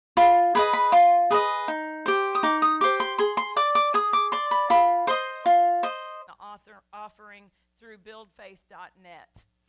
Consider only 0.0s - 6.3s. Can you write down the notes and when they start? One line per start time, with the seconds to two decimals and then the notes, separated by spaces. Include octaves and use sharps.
0.17 F4 B5
0.55 G#4 B4 D#5 B5
0.73 B5
0.92 F4 C6
1.31 G#4 B4 D#5
1.68 D#4
2.06 G4 C5
2.35 D#6
2.43 D#4 D6
2.62 D#6
2.81 G4 C5 D6
3.00 C6
3.18 G#4 C6
3.37 C6
3.56 D5 D6
3.75 D6
3.94 G#4 D#6
4.13 D6
4.32 D5 C6
4.51 B5
4.70 F4 B5
5.07 C5 D#5 C6
5.46 F4
5.83 C5 D#5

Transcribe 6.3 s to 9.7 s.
the author offering through buildfaith.net.